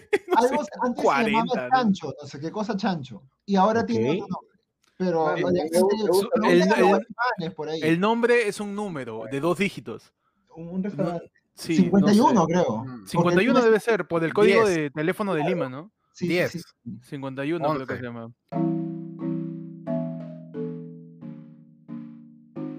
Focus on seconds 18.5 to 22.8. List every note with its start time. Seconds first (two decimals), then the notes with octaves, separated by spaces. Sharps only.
18.52 E3 G3 C4 E4 F5
19.19 E3 G3 C4 E4
19.86 E3 G#3 B3 D4 E5
20.20 D#5
20.54 E3 G#3 B3 D4 A4
21.21 D#3 F#3 A#3 D4
21.88 D#3 F#3 A#3 D4
22.56 D#3 G#3 C4 D#4 F4